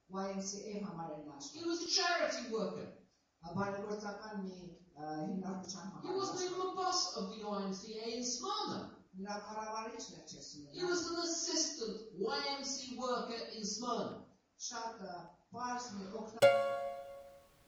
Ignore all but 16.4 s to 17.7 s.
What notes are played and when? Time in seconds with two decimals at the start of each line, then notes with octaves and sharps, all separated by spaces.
16.42 C#5 F5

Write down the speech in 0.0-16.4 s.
YMCA He was a charity worker. He wasn't even a boss of the YMCA in Smyrna. He was an assistant YMCA worker in Smyrna.